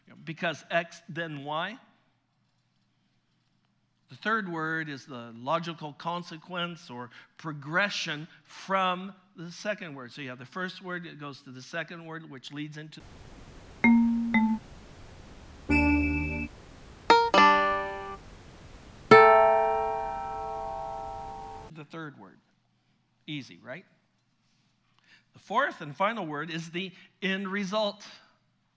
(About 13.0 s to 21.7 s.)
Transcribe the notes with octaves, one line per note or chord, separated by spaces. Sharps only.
A#3
A3
D#2 D4 D7 E7
A#4
G3 D4
A3 A4 G5 A#5